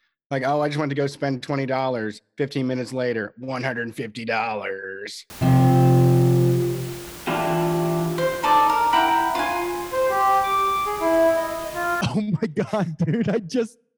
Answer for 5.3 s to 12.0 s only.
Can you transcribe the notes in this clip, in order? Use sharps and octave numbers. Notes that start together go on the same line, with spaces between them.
C3 F3
E3 D4 E4 F4 G4
C5
D#4 A4 D5
A#4
E4 F#5 G5 A#5
F4 G#5
C5
G4
D6
G#4
E4
D#5
F4